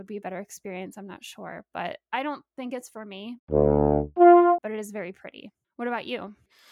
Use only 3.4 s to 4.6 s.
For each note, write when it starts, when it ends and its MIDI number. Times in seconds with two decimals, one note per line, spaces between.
3.52 4.00 38
4.19 4.53 65